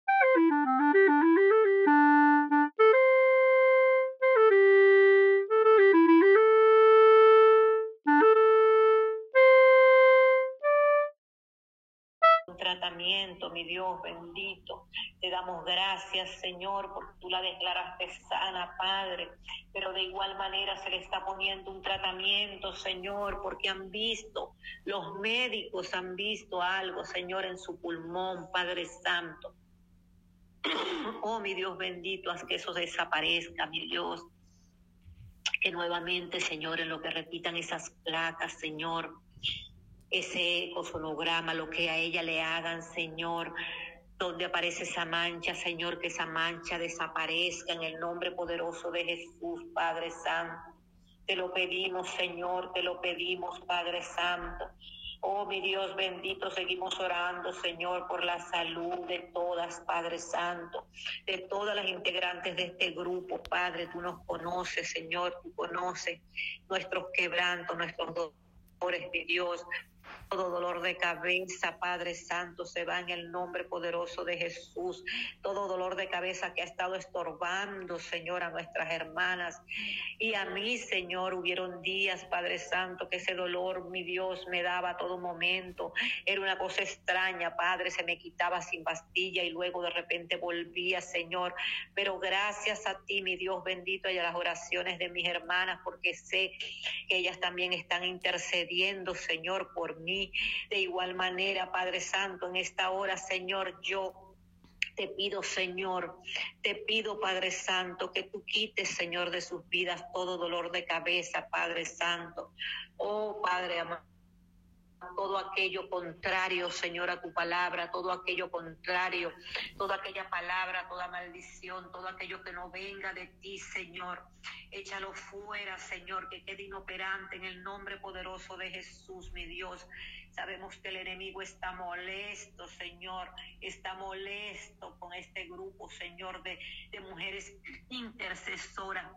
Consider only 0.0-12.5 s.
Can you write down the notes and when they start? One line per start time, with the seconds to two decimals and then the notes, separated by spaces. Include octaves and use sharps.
0.08 G5
0.22 C5
0.37 E4
0.51 D4
0.65 C4
0.79 D4
0.94 G4
1.08 D4
1.22 E4
1.37 G4
1.51 A4
1.65 G4
1.87 D4
2.51 D4
2.79 A4
2.93 C5
4.22 C5
4.36 A4
4.51 G4
5.50 A4
5.64 A4
5.78 G4
5.93 E4
6.07 E4
6.22 G4
6.36 A4
8.07 D4
8.21 A4
8.35 A4
9.35 C5
10.64 D5
12.23 E5